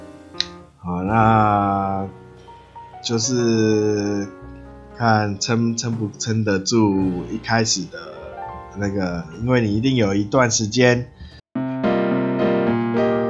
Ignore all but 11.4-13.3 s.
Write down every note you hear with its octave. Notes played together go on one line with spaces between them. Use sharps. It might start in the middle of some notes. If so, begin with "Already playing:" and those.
C3
G3 A#3 F4 D#5
C3
G3 A#3 F4 D#5
A#2
A#3 G4 D#5